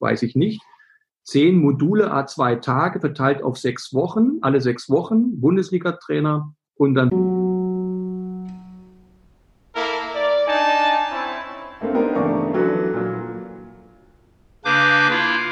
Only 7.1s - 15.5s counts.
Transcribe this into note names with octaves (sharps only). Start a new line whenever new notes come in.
F#3
A#3 E4 A4 A#4
D5
D4 D#4 G#5 A5
C4 C#4 E4
G2 A3 A#3 C4
B3 D4 D#4 G4 A#4 C5
E2 G2 C#3 A3 D5 C#6
D3 E3 F#3 F#4 A4 B4
A#2 F#3
C#3 A#3 D4 B4 D6 G6
E4 F4 F5